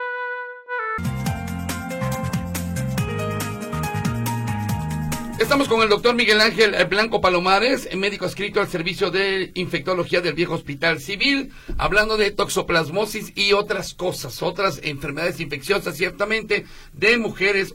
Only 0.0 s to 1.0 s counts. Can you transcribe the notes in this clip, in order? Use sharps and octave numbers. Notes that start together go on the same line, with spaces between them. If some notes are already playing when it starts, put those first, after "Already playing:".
Already playing: B4
B4
A4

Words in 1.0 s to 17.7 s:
Estamos con el doctor Miguel Ángel Blanco Palomares, médico adscrito al servicio de infectología del viejo hospital civil, hablando de toxoplasmosis y otras cosas, otras enfermedades infecciosas, ciertamente, de mujeres